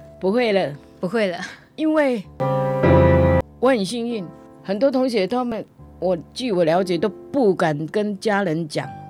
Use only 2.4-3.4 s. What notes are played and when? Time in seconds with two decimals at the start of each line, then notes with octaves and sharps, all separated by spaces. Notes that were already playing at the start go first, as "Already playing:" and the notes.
Already playing: C#3 G3 C4 G4
2.83 F2 C#3 E3 G3 C4